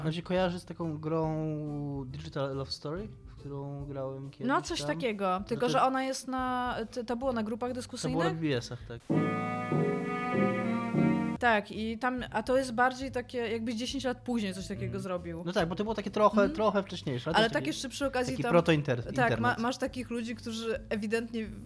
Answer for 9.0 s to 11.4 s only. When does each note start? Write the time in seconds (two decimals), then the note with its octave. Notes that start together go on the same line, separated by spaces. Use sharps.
9.09 A1 A2 F#3 B3
9.71 E2 C#3 F#3 A#3
10.01 B3
10.32 C2 A#2 G3 C4
10.62 A#3
10.94 F#1 F#2 D#3 F#3 A#3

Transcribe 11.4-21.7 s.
Tak, i tam, a to jest bardziej takie, jakbyś 10 lat później coś takiego Mhm. zrobił. No tak, bo to było takie trochę, Mhm. trochę wcześniejsze. Ale tak jeszcze przy okazji Taki tam... proto-internet. Tak, ma, masz takich ludzi, którzy ewidentnie